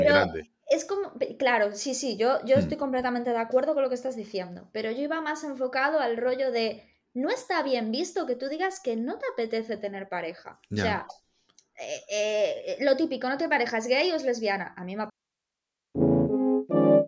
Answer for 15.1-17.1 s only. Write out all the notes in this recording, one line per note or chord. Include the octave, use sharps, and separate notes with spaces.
E2 A2 C#3
G#3 C4 G#4
D#3 F3 G#3 C#4 D5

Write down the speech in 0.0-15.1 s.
grande es como, claro, sí, sí, yo, yo hmm. estoy completamente de acuerdo con lo que estás diciendo, pero yo iba más enfocado al rollo de, no está bien visto que tú digas que no te apetece tener pareja. O sea, eh, eh, lo típico, no te parejas gay o es lesbiana, a mí me ha